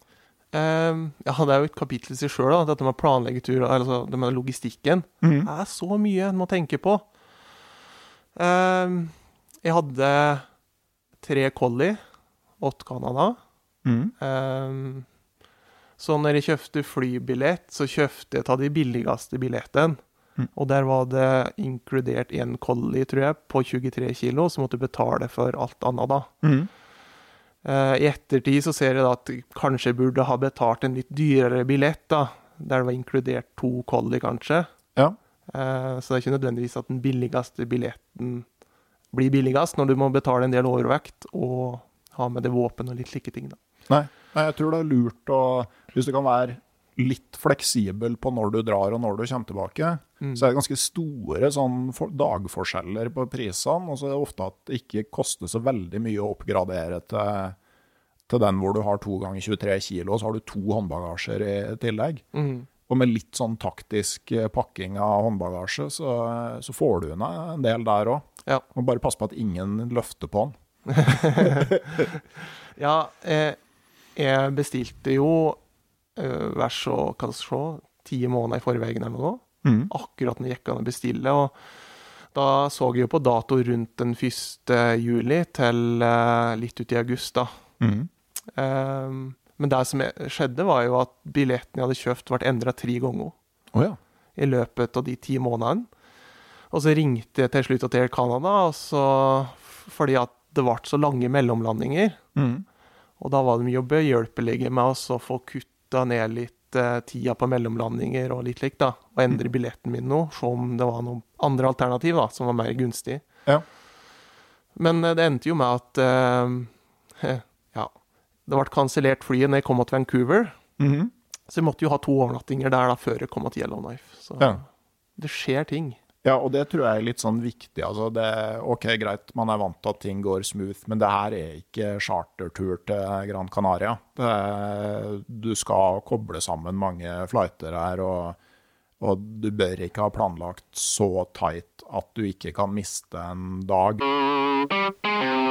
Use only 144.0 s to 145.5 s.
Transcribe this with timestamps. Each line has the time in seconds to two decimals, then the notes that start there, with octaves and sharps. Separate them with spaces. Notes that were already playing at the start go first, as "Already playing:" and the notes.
Already playing: C#3
144.71 G3
145.05 G#3
145.21 C3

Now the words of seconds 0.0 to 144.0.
Uh, ja, det er jo et kapittel i seg sjøl, dette med planleggetur, altså det med logistikken. Det er så mye en må tenke på. Uh, jeg hadde tre collie åt Canada. Mm. Eh, så når jeg kjøpte flybillett, så kjøpte jeg av de billigste billettene. Mm. Og der var det inkludert en collie, tror jeg, på 23 kilo, så måtte du betale for alt annet, da. Mm. Uh, I ettertid så ser jeg da at jeg kanskje burde ha betalt en litt dyrere billett, da. Der det var inkludert to collie, kanskje. Ja. Uh, Så det er ikke nødvendigvis at den billigste billetten blir billigst når du må betale en del overvekt og ha med deg våpen og litt slike ting, da. Nei. Nei, jeg tror det er lurt å Hvis du kan være litt fleksibel på når du drar og når du kommer tilbake, Mm. så er det ganske store sånn for, dagforskjeller på prisene. Og så er det ofte at det ikke koster så veldig mye å oppgradere til, til den hvor du har to ganger 23 kilo, og så har du to håndbagasjer i tillegg. Mm. Og med litt sånn taktisk eh, pakking av håndbagasje, så, så får du unna en del der òg. Ja. Må bare passe på at ingen løfter på den. Ja, eh, jeg bestilte jo eh, vers og hva jeg se, ti måneder i forveien eller noe. Mm. Akkurat når jeg gikk an å bestille. Og da så jeg jo på dato rundt den 1. juli til eh, litt ut i august, da. Mm. Eh, men det som skjedde, var jo at billetten jeg hadde kjøpt, ble endra tre ganger Oh, ja. i løpet av de ti månedene. Og så ringte jeg til slutt til Canada, så, fordi at det ble så lange mellomlandinger. Mm. Og da var de jo behjelpelige med oss å få kutta ned litt eh, tida på mellomlandinger og litt likt, da. Og endre billetten min nå, se om det var noen andre alternativ da, som var mer gunstig. Ja. Men eh, det endte jo med at eh, ja, det ble kansellert flyet når jeg kom til Vancouver. Mhm. Så jeg måtte jo ha to overnattinger der da før jeg kom til Yellowknife. Så Ja. det skjer ting. Ja, og det tror jeg er litt sånn viktig. Altså det, ok, greit, man er vant til at ting går smooth, men det her er ikke chartertur til Gran Canaria. Er- du skal koble sammen mange flighter her, og, og du bør ikke ha planlagt så tight at du ikke kan miste en dag